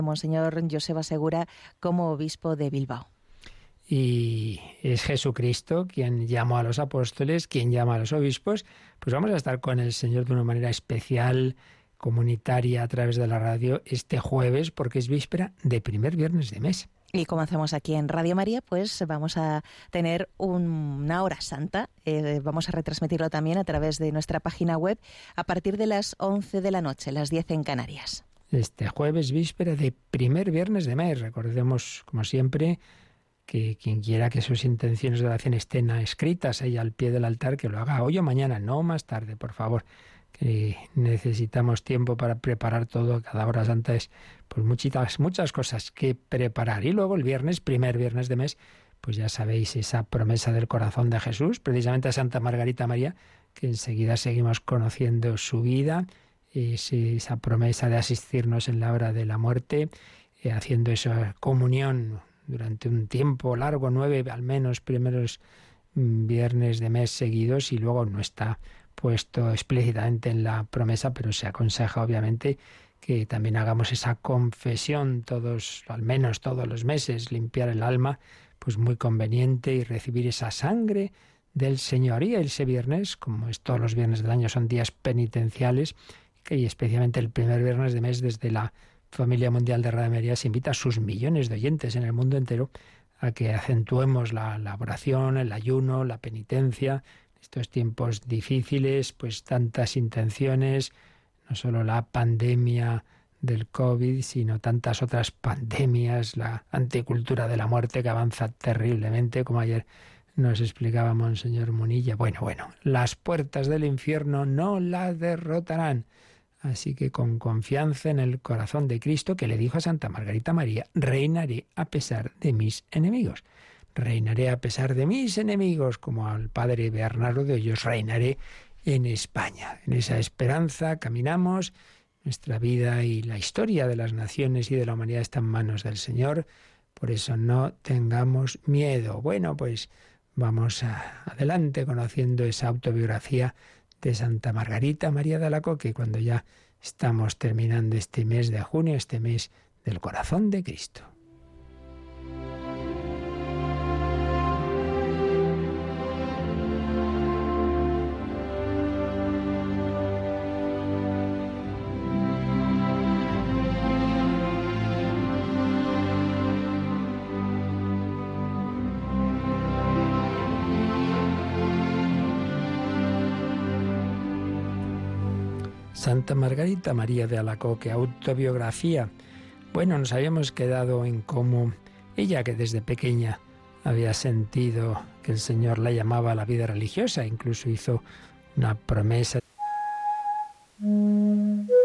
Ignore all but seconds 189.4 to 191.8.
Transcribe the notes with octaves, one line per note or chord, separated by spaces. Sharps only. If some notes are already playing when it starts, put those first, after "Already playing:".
G#5
G#3
B4